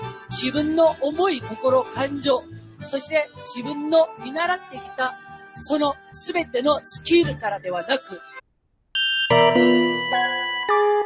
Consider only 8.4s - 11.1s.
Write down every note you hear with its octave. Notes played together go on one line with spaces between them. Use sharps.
F6 G6
B2 E3 A#4 D5 E5 B5
B3 F4 B4 B5
C5 F#5 G#6
G#4 D6 A6